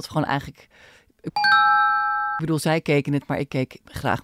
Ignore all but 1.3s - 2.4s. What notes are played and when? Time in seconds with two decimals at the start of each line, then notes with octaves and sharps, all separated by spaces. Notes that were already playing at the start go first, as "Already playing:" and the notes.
1.36 G#5
1.44 G6
1.52 E6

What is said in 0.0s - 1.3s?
het gewoon eigenlijk... Ik